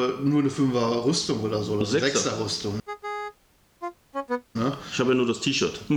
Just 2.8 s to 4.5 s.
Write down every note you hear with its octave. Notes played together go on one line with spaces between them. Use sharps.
G#4
G#4
F4
C#4
B3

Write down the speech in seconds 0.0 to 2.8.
nur eine Fünfer Rüstung oder so. Oder Sechser. Sechser Rüstung.